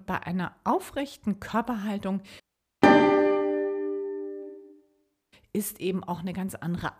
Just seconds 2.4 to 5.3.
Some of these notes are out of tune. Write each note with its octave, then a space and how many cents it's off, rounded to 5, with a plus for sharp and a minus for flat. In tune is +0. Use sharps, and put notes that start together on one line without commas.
D4 +25 G4 +15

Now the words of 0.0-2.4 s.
bei einer aufrechten Körperhaltung